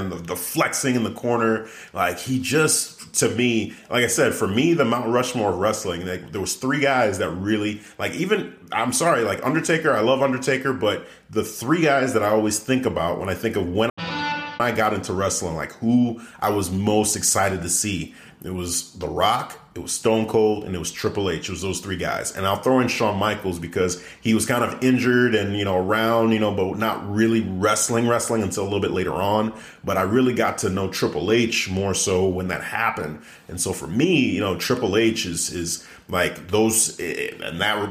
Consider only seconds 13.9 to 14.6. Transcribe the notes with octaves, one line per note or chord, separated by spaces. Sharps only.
E3
B3
D4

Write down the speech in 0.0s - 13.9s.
then the, the flexing in the corner. Like he just to me, like I said, for me, the Mount Rushmore of wrestling, like there was three guys that really like even I'm sorry, like Undertaker, I love Undertaker, but the three guys that I always think about when I think of when